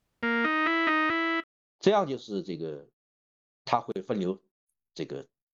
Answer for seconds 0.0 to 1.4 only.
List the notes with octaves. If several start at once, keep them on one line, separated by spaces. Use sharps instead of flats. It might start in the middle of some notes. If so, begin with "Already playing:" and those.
A#3
D#4
E4
D#4
E4